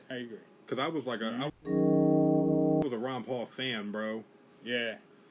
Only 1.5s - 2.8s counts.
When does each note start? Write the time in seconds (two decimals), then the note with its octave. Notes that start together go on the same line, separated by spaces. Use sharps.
1.64 D#3 F#3 C#4 G#4
2.44 D#3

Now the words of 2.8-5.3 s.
was a Ron Paul fan, bro, Yeah,